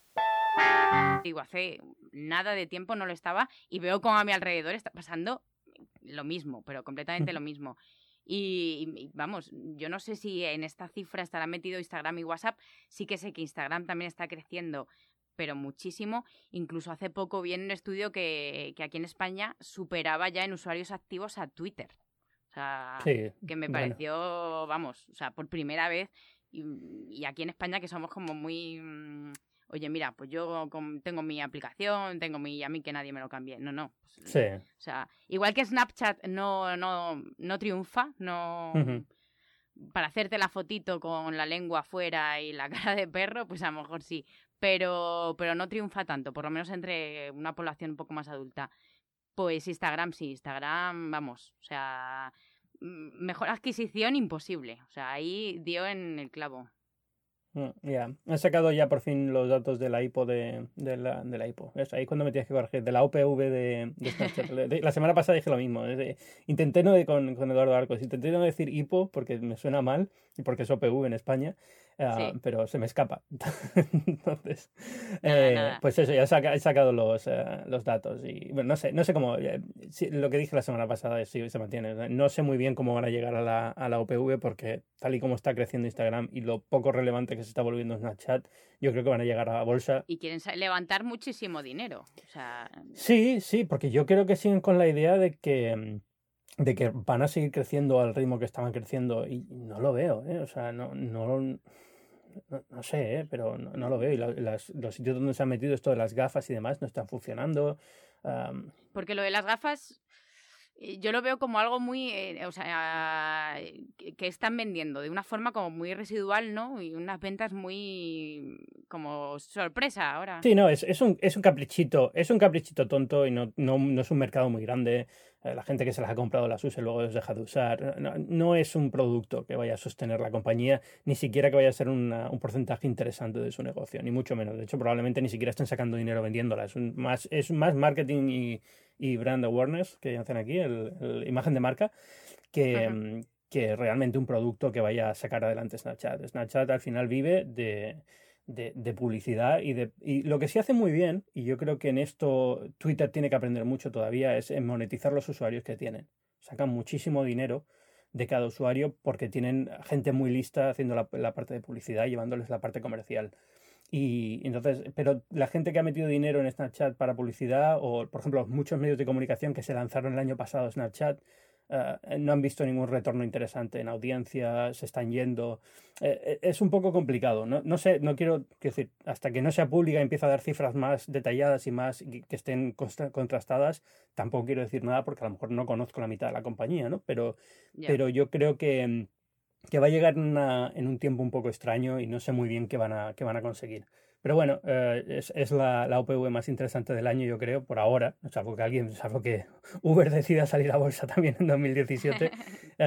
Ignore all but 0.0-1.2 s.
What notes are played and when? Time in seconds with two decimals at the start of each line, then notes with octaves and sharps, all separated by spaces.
0.18 E5 A5
0.57 D#4 F4 G4 G#4
0.91 F#2 C#3